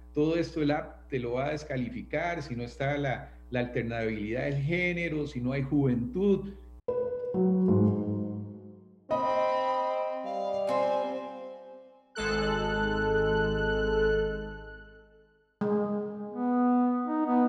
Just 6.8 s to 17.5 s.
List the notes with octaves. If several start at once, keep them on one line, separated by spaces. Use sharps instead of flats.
B4
F#3
G#2
C4 D#5 B5
G3 F5
F3 C4 C5 G#5
G#1 G#3 A4 F#6
G#3
B3
D#4
B3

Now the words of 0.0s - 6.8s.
Todo esto el app te lo va a descalificar si no está la, alternabilidad del género, si no hay juventud.